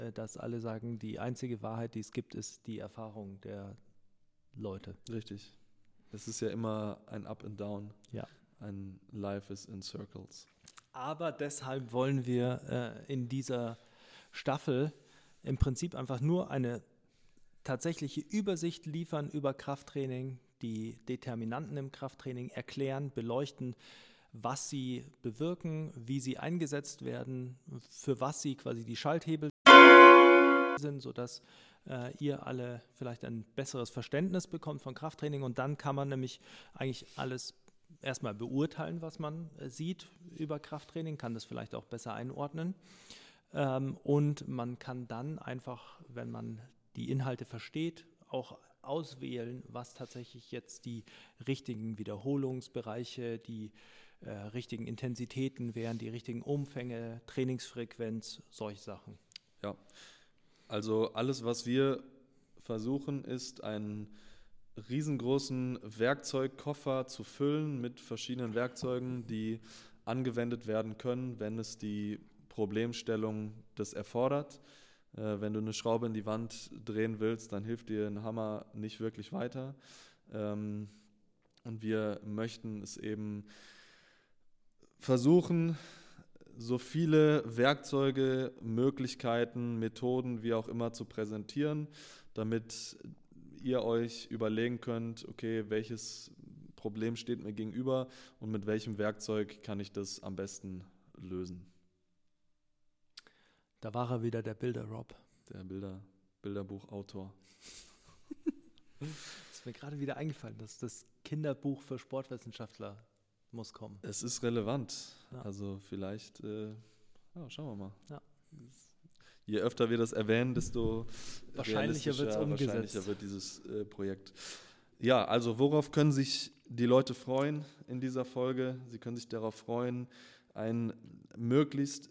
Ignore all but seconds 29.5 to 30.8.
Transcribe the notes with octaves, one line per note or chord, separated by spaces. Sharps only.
C#4 F4 B4